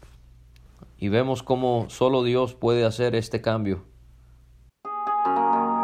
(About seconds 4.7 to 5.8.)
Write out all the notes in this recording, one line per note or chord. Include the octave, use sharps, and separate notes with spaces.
G#4
G#4
F#2
A#3
D#3